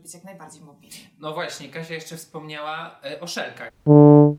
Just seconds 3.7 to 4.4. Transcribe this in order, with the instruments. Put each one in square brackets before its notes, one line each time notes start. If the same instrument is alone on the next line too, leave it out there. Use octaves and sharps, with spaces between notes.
[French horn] D3